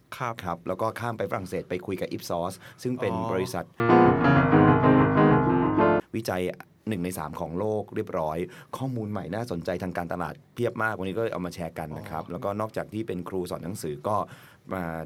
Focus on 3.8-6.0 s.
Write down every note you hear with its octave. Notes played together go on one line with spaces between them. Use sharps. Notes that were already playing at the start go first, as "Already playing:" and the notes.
Already playing: A#2
F3 G#3 B3
F#1
E2 C#3
G#1
G#2 D#3 G#3 B3
C2
C3 D#3 G#3 C4
G#1
G#2 D#3 G#3 B3
C2
C3 F3
G#2
F3 A3 D4 F4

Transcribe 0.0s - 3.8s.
ครับครับแล้วก็ข้ามไปฝรั่งเศสไปคุยกับ Ipsos ซึ่งเป็นเอ่อบริษัท